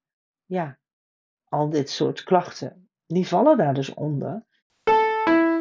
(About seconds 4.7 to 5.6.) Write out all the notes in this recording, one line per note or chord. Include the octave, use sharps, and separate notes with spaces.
A4
E4